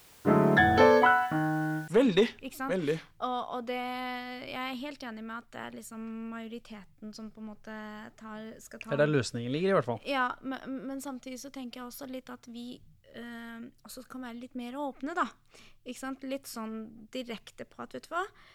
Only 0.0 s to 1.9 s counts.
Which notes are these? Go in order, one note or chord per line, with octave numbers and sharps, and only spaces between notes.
D3 F#3 G#3 A3 E4
F1 A2 F#5 G#6 A6
B3 A4 C5 D5
F#5 B5 E6 F#6
D#3